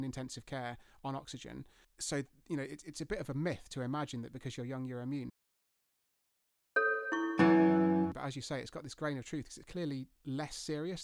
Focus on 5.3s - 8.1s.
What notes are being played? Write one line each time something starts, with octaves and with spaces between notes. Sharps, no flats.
A4 C#5
E4 C#6
F#2 E3 E4